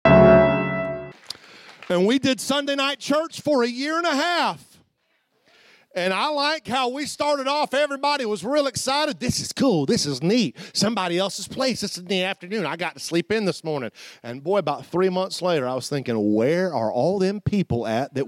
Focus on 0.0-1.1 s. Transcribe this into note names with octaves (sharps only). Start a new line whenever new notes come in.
D2 C#3 F#3 E5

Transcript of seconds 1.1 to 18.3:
And we did Sunday night church for a year and a half. And I like how we started off. Everybody was real excited. This is cool. This is neat. Somebody else's place. This is in the afternoon. I got to sleep in this morning. And boy, about three months later, I was thinking, where are all them people at that